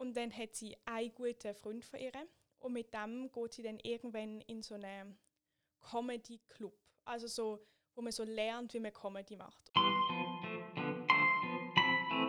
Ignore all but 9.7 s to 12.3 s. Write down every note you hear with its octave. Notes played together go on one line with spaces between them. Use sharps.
E3 G3 B3 C6
F3 B3
F3 A3
D3 F3 B3
D3 F3 A3 C6
F3 B3
F3 C4 B5
E3 A3 C4